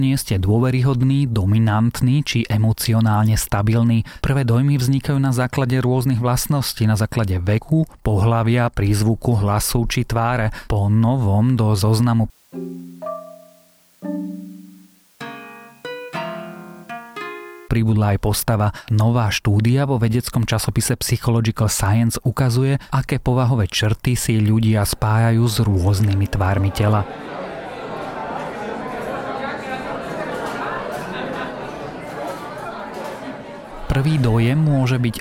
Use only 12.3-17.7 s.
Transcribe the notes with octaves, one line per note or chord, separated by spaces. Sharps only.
F3 C4 F#4 G4
D#5 E5 D6
F#3 G#3 C#4 D4 D5
C#3 G#3 A#3
B4
E2 F3 G#3 E5 A5 A#5
A#3
F4 G#4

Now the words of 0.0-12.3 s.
nie ste dôveryhodní, dominantní či emocionálne stabilní. Prvé dojmy vznikajú na základe rôznych vlastností, na základe veku, pohlavia, prízvuku, hlasu či tváre. Po novom do zoznamu